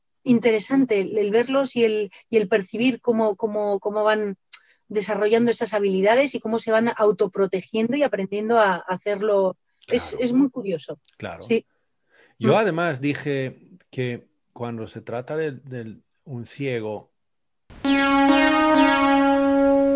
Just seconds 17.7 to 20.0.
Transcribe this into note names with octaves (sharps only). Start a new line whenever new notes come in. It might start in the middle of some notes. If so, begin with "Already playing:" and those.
C#4
D#4
C#4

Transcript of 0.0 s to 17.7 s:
interesante el, verlos y el, y el percibir cómo, cómo, cómo, van desarrollando esas habilidades y cómo se van autoprotegiendo y aprendiendo a, hacerlo. Es, muy curioso. Claro. Sí. Yo mm. además dije que cuando se trata de, un ciego